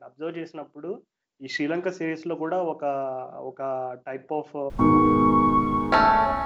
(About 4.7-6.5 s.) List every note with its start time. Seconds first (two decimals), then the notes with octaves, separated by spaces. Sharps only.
4.79 G#2 B2 D#3 C#6
5.92 A3 C#4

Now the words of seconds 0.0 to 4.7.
అబ్జర్వ్ చేసినప్పుడు ఈ శ్రీలంక సిరీస్లో కూడా ఒక ఒక టైప్ ఆఫ్